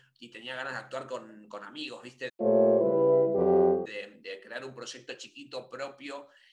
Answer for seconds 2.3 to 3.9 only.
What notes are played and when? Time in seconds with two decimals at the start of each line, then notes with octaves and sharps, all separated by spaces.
2.41 A#2 A3 F4 G4 C5 C#5
2.81 C#3 G3 E4 B4
3.34 F2 F#3 G3 G4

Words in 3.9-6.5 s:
De, de, crear un proyecto chiquito propio